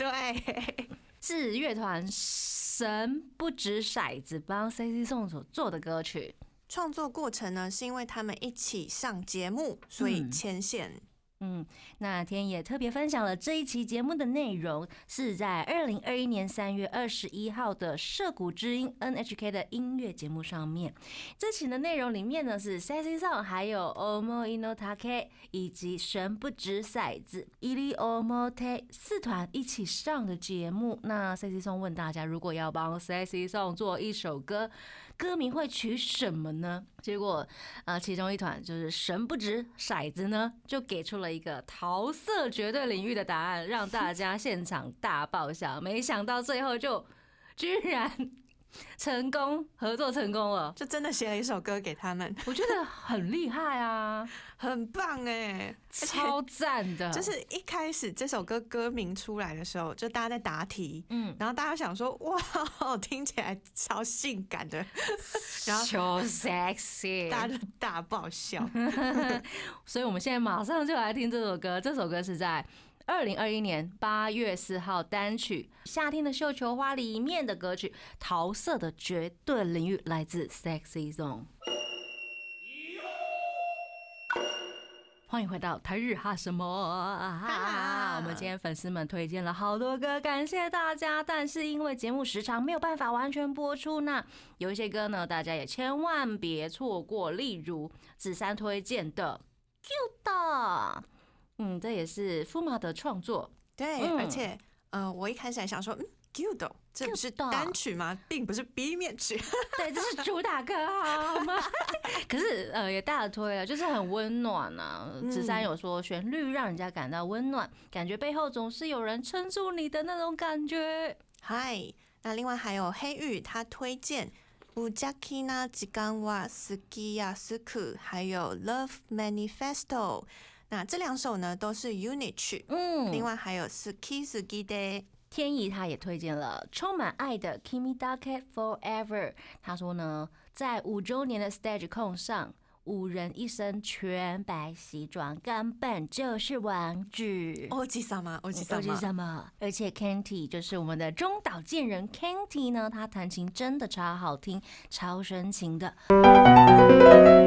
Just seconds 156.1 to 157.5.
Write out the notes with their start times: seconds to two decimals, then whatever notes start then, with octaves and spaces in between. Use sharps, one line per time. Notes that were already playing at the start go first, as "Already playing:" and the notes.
Already playing: G3
156.23 B3 G5
156.35 G5
156.45 B2 F#5
156.56 A5
156.67 F#3 G5
156.78 B4
156.89 C4
157.00 B4
157.06 E5
157.11 F#3 D#5
157.26 E5